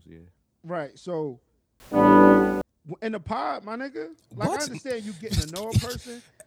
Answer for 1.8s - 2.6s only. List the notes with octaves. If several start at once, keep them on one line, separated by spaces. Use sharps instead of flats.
A1 G3 B3 D4